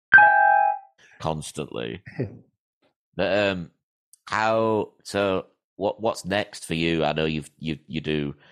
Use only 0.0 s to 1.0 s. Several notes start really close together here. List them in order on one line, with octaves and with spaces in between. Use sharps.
G6 G#5 E5 G5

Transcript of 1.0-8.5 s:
constantly. But um, how? So what? What's next for you? I know you've you you do